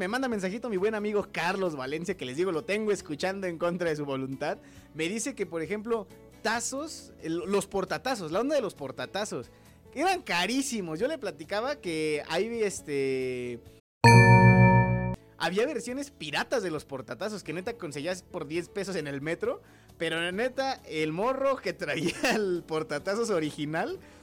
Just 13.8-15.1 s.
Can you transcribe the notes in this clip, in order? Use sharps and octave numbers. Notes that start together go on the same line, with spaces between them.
B1 A#2 F#3 A#5 A6 D7